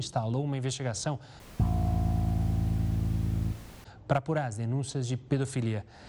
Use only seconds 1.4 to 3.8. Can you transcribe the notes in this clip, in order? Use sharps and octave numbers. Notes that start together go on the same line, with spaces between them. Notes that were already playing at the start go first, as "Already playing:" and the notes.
A1 F2